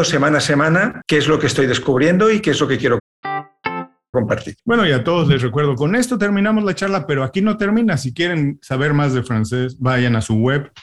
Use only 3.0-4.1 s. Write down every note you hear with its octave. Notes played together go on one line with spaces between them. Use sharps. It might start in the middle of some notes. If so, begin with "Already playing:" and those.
D3 G4
F3 C4 A4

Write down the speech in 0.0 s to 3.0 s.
semana a semana qué es lo que estoy descubriendo y qué es lo que quiero